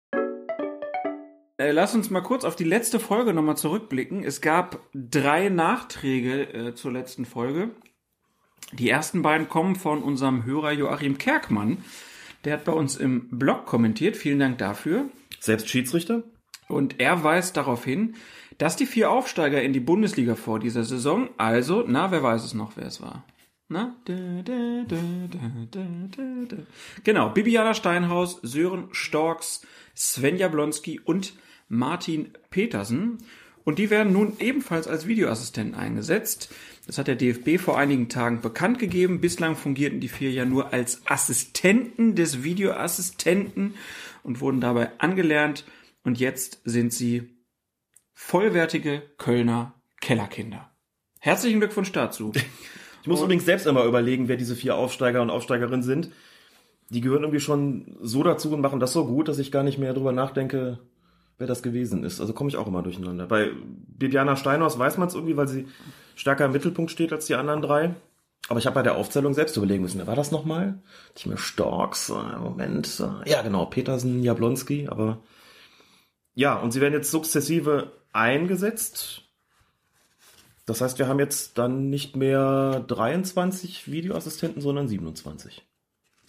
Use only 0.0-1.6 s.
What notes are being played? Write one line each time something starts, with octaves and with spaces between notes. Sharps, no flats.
B3 D4 F#4 A4 C#5
E5
D4 G4 D5
D5
F#5
D4 G4 E5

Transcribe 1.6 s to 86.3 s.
äh, lass uns mal kurz auf die letzte Folge nochmal zurückblicken. Es gab drei Nachträge äh, zur letzten Folge. Die ersten beiden kommen von unserem Hörer Joachim Kerkmann. Der hat bei uns im Blog kommentiert. Vielen Dank dafür. Selbst Schiedsrichter? Und er weist darauf hin, dass die vier Aufsteiger in die Bundesliga vor dieser Saison, also, na, wer weiß es noch, wer es war? Na? Genau, Bibiana Steinhaus, Sören Storks, Sven Jablonski und Martin Petersen. Und die werden nun ebenfalls als Videoassistenten eingesetzt. Das hat der DFB vor einigen Tagen bekannt gegeben. Bislang fungierten die vier ja nur als Assistenten des Videoassistenten und wurden dabei angelernt. Und jetzt sind sie vollwertige Kölner Kellerkinder. Herzlichen Glückwunsch dazu. Ich muss übrigens selbst immer überlegen, wer diese vier Aufsteiger und Aufsteigerinnen sind. Die gehören irgendwie schon so dazu und machen das so gut, dass ich gar nicht mehr drüber nachdenke, wer das gewesen ist. Also komme ich auch immer durcheinander. Bei Bibiana Steinhaus weiß man es irgendwie, weil sie stärker im Mittelpunkt steht als die anderen drei. Aber ich habe bei der Aufzählung selbst überlegen müssen, wer war das nochmal? Ich mir Storks, äh, Moment. Äh, ja, genau, Petersen, Jablonski, aber ja, und sie werden jetzt sukzessive eingesetzt. Das heißt, wir haben jetzt dann nicht mehr 23 Videoassistenten, sondern 27.